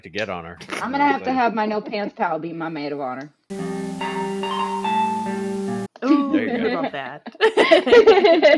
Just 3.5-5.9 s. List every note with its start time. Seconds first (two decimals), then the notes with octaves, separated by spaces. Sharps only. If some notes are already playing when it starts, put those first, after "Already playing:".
Already playing: G3
3.59 F2
4.01 G3 A#5
4.43 G3 A#5
4.51 C6
4.59 A#5
4.84 A2 A5
5.26 G3
5.68 A#2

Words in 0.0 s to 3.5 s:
to get honor. I'm gonna have to have my no pants pal be my maid of honor.